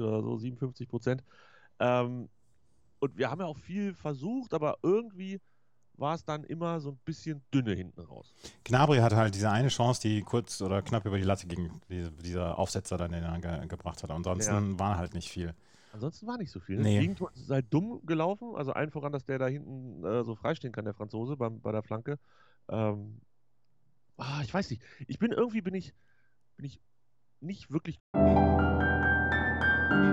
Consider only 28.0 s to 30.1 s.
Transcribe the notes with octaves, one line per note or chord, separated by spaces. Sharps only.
E1 E2 D3 G3 E5
G5
F6
G6
G6
A6
G6
D3 G3 F6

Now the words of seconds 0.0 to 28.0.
oder so, 57 Prozent. Ähm, und wir haben ja auch viel versucht, aber irgendwie war es dann immer so ein bisschen dünne hinten raus. Gnabry hatte halt diese eine Chance, die kurz oder knapp über die Latte ging, die, dieser Aufsetzer dann, den er ge gebracht hat. Ansonsten war halt nicht viel. Ansonsten war nicht so viel. Ne? Nee. Das Gegentor ist halt dumm gelaufen. Also allen voran, dass der da hinten äh, so freistehen kann, der Franzose beim, bei der Flanke. Ähm, ah, ich weiß nicht. Ich bin irgendwie bin ich, bin ich nicht wirklich